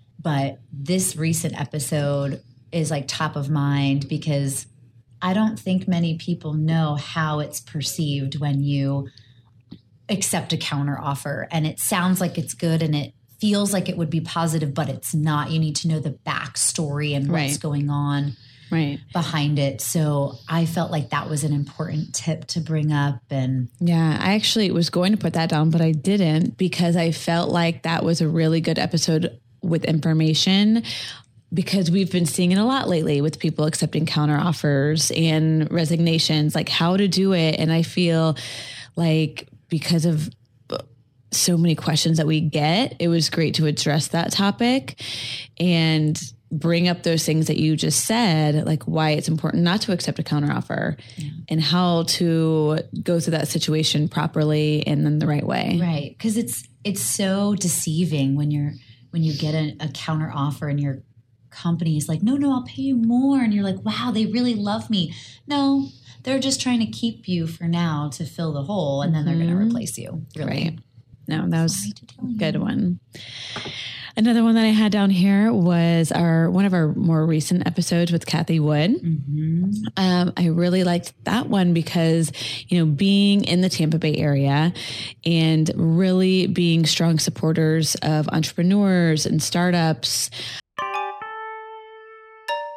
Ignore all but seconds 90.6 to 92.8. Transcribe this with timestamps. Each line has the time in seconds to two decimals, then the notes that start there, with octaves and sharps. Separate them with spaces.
90.79 G4 D5 C6
90.94 G#5 D6
91.22 A4
92.48 D5 A#5 A6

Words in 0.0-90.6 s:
but this recent episode is like top of mind because I don't think many people know how it's perceived when you accept a counter offer and it sounds like it's good and it feels like it would be positive, but it's not. You need to know the backstory and what's Right. going on Right. behind it. So I felt like that was an important tip to bring up and Yeah, I actually was going to put that down, but I didn't because I felt like that was a really good episode with information because we've been seeing it a lot lately with people accepting counter offers and resignations, like how to do it. And I feel like because of so many questions that we get, it was great to address that topic and bring up those things that you just said, like why it's important not to accept a counteroffer and how to go through that situation properly and then the right way. Right, because it's it's so deceiving when you're when you get a, a counter offer and your company is like, no, no, I'll pay you more, and you're like, wow, they really love me. No, they're just trying to keep you for now to fill the hole and then they're going to mm-hmm. replace you. Really. Right. No, that was Sorry to tell you. good one. Another one that I had down here was our one of our more recent episodes with Cathie Wood. Um, I really liked that one because you know being in the Tampa Bay area and really being strong supporters of entrepreneurs and startups,